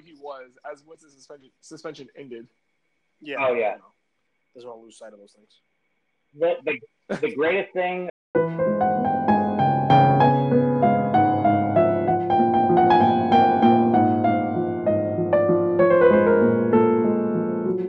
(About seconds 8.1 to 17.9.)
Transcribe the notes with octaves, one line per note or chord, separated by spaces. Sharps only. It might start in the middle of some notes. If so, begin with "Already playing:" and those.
E3 B4
C5
G#3
F#5
B3
G5
G#3 G#5
C#3 G5
C#3 G5
B3 G#5
B3
G#3 F5
G#2 F#5
G#2 F5
F3 E5
F3 F#5
G5
A#2
G5
F3
F#5
G#5
A#2 G5
A#3 G5
A#2 G5
G#2 F#5
G#2 F5
F3
G#2 D#5
F3
D5
F3
F3 C#5
C5
B4
G#3 C5
A#4
A#2
A#2 A4
G#3
F3
F#3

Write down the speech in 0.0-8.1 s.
he was as Winston's suspension, suspension ended. Yeah. Oh, yeah. You know, doesn't want to lose sight of those things. the, the the greatest thing